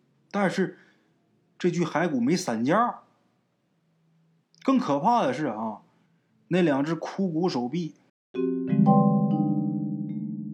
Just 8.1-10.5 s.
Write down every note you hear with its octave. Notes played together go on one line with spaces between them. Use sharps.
F3 C4 F#4 G4
D3 E3 F3 G3 G#3 C4
B4 C#5 D5 G5 C6
D3 D4 D#4 G5
A3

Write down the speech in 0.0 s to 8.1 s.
但是这具骸骨没散架。更可怕的是啊，那两只枯骨手臂